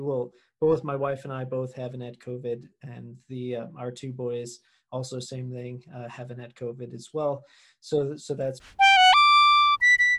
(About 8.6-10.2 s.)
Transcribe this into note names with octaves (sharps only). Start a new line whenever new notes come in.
G5
F#5
D6
B6
B6